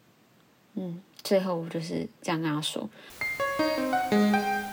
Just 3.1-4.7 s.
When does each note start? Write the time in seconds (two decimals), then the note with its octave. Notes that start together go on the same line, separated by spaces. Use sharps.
3.21 C7
3.40 C#5
3.59 D#4
3.78 C4
3.93 F#5
4.12 G#3
4.34 G5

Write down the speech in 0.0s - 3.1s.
嗯，最后我就是这样跟他说